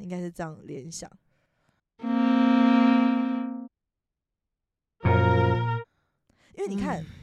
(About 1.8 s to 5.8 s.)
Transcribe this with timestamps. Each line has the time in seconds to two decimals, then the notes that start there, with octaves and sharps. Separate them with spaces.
2.04 A#3 C4
5.05 F#2 A#2 F3 A#4